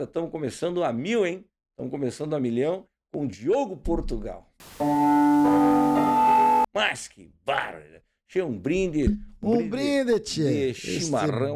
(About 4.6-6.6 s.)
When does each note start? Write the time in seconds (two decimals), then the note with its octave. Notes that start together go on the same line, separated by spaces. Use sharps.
4.80 D3
5.44 B3 D5 F5 G5
5.95 A4 D#5 F5
6.27 G#4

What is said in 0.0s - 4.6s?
Estamos começando a mil, hein? Estamos começando a milhão com Diogo Portugal.